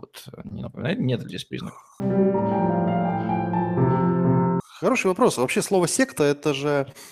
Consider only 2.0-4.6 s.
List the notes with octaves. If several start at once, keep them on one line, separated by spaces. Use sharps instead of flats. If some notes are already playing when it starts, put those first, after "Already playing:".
Already playing: C3 G3
G3
A2 A#5
G5
F3
F5
A2
F5
A2 G5
F3 G5
F3 A5
C3
F3
C3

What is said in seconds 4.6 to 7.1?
Хороший вопрос. Вообще слово секта это же